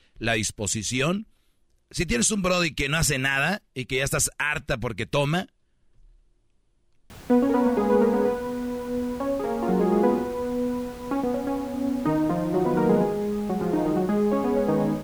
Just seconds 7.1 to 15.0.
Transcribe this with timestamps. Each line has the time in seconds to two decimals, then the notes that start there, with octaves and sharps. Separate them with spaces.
7.30 B3 B4
7.42 C#4 C#5
7.49 A#4
7.54 B3 B4
7.65 A#3 A#4
7.77 G#3 G#4
7.90 B3 B4
8.01 A#3 A#4
8.13 B3 B4
8.25 B3 B4
9.20 C#4 C#5
9.39 G#4
9.44 A#3 A#4
9.62 F4
9.68 F#3 F#4
9.79 G#3 G#4
9.91 G#3 G#4
10.03 B3 B4
11.11 C#4
11.23 B3
11.34 C#4
11.47 C#4
12.06 D#3 D#4
12.29 F3 F4
12.54 F#3 F#4
12.65 B3 B4
12.77 A#3 A#4
12.89 G#3 G#4
13.01 G#3 G#4
13.49 F#3 F#4
13.61 F3 F4
13.73 D#3 D#4
13.85 D#3 D#4
13.96 F#3 F#4
14.09 G#3 G#4
14.32 C#4 C#5
14.44 B3 B4
14.57 C#4
14.68 D#3 D#4
14.80 D#3 D#4